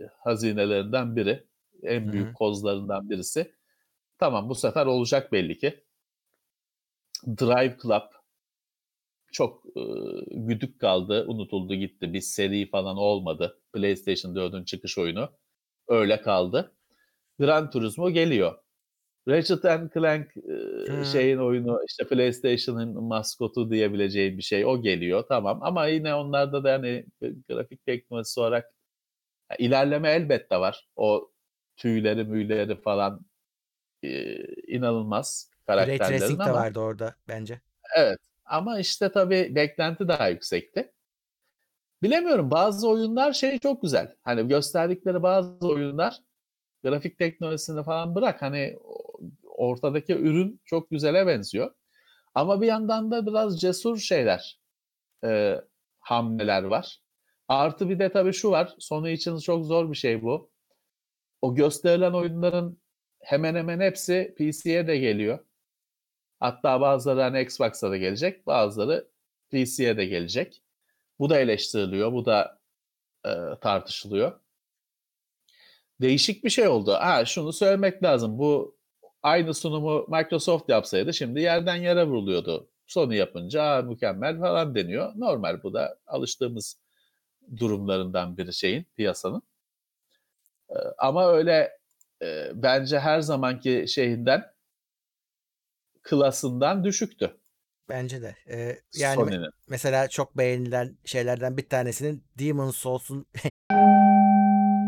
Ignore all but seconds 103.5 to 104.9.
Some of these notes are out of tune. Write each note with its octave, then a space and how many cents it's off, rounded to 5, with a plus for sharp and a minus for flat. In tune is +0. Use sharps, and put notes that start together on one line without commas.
G#3 -20 G5 -25